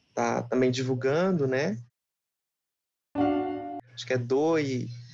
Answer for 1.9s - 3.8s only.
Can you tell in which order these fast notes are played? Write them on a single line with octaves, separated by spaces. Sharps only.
D4 F#4 F5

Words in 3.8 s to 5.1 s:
Acho que é DOI,